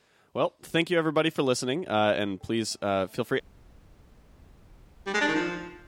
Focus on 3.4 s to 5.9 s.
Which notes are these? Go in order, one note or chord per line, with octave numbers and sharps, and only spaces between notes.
G3
G#3
D4
D#3
F3